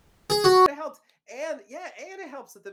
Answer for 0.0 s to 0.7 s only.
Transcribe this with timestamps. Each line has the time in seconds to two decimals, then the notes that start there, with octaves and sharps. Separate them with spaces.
0.30 G#4
0.44 F#4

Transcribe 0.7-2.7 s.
have helped, and yeah, and it helps with the